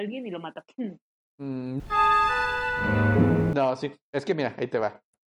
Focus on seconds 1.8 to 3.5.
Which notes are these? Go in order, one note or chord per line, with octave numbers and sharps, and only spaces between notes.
G#4 A5
B4
D#2 G#2
E3 G#4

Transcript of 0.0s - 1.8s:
alguien y lo mata. Mm,